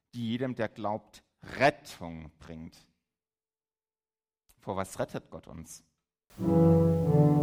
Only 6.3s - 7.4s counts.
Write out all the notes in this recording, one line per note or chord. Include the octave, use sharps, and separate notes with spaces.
F#2 C#3 E3
E2 B2 D3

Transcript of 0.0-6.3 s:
die jedem, der glaubt, Rettung bringt. Vor was rettet Gott uns?